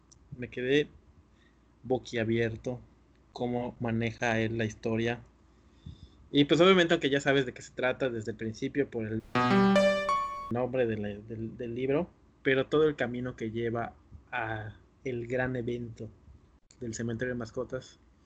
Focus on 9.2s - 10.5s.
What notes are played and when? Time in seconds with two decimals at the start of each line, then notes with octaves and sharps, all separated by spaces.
9.35 B2
9.51 G3
9.76 D5
10.09 C#6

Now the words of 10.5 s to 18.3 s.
nombre del, del libro, pero todo el camino que lleva a el gran evento del cementerio de mascotas